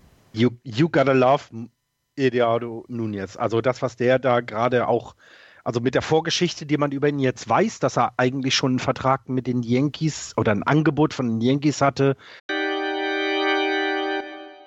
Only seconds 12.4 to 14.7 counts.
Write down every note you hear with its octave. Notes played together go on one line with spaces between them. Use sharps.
D#4 G4 D5 F#5 G5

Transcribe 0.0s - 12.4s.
You, you gotta love Eduardo Nunez. Also das, was der da gerade auch, also mit der Vorgeschichte, die man über ihn jetzt weiß, dass er eigentlich schon einen Vertrag mit den Yankees oder ein Angebot von den Yankees hatte,